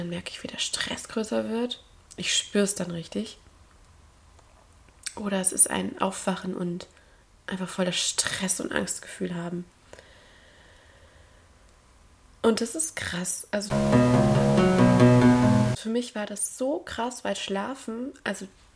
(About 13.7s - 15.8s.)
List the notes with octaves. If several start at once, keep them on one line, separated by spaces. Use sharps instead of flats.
C#2
B2
C#2
C#2
F#3
B2
B2
B2
G#2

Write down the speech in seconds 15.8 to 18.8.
für mich war das so krass, weil Schlafen, also